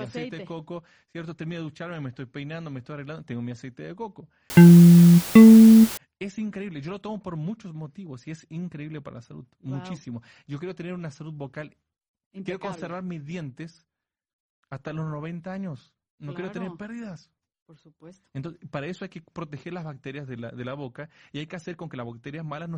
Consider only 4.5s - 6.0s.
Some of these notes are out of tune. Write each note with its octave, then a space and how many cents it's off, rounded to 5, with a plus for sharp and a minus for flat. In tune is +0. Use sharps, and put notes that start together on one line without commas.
F3 -30
A3 +20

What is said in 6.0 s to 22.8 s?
Es increíble. Yo lo tomo por muchos motivos y es increíble para la salud. Wow. Muchísimo. Yo quiero tener una salud vocal. Quiero conservar mis dientes hasta los 90 años. No quiero tener pérdidas. Por supuesto. Entonces, para eso hay que proteger las bacterias de la, de la boca y hay que hacer con que las bacterias malas no